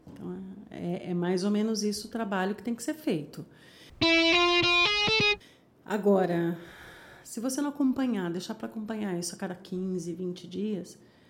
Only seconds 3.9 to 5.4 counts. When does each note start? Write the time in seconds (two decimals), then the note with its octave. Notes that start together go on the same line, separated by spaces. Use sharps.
4.02 E4
4.32 F4
4.63 F4
4.85 G#4
5.08 A4
5.20 G#4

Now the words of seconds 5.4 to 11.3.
Agora, se você não acompanhar, deixar para acompanhar isso a cada 15, 20 dias,